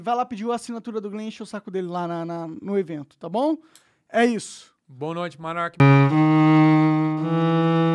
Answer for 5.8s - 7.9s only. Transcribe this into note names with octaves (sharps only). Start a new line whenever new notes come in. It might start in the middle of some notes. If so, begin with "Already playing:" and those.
Already playing: C#3
D#3
E3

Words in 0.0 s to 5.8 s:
vai lá pedir a assinatura do Glenn, enche o saco dele lá na- na- no evento, tá bom? É isso. Boa noite, Monark.